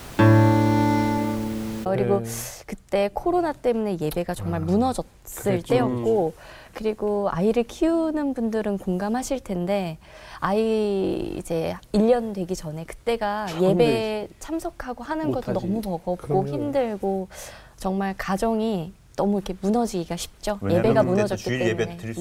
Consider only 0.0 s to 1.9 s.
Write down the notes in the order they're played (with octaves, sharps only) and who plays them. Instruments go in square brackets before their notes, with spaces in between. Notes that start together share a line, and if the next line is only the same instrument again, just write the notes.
[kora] A2 [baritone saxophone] D4